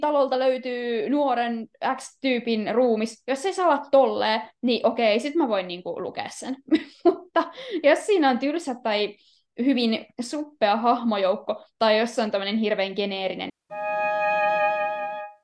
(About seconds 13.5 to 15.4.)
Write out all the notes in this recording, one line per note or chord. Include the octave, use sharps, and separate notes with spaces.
D#5 G#5